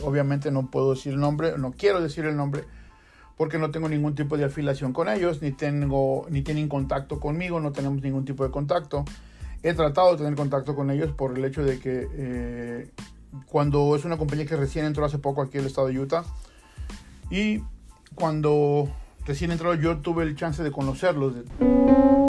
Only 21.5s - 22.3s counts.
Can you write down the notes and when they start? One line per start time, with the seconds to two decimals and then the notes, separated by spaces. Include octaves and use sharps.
21.61 B3 C#4
21.88 C4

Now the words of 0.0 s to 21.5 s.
Obviamente no puedo decir el nombre, no quiero decir el nombre, porque no tengo ningún tipo de afiliación con ellos, ni, tengo, ni tienen contacto conmigo, no tenemos ningún tipo de contacto. He tratado de tener contacto con ellos por el hecho de que eh, cuando es una compañía que recién entró hace poco aquí al estado de Utah, y cuando recién entró yo tuve el chance de conocerlos,